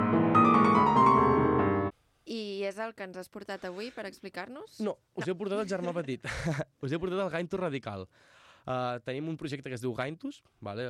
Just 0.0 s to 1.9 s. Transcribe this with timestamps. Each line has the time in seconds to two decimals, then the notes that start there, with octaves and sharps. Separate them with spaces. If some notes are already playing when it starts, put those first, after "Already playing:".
Already playing: A#1 G#2 E6
0.13 E3
0.35 A#1 D#6
0.45 D6
0.54 G#3 C#6
0.65 C#6
0.75 D2 B5
0.86 A#5
0.96 C3 C6
1.06 C#6
1.17 E1
1.37 D#3
1.59 G2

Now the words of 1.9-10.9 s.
I és el que ens has portat avui per explicar-nos? No, us he portat el germà petit. us he portat el Gaintus Radical. Uh, tenim un projecte que es diu Gaintus, vale?